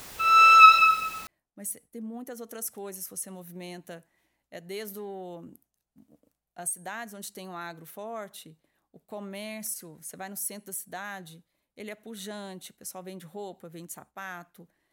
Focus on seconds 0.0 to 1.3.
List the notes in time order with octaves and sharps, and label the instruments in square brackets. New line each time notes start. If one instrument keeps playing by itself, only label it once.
[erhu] E6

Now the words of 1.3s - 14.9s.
mas tem muitas outras coisas que você movimenta é desde o, as cidades onde tem um agro forte o comércio, você vai no centro da cidade, ele é pujante, o pessoal vende roupa, vende sapato.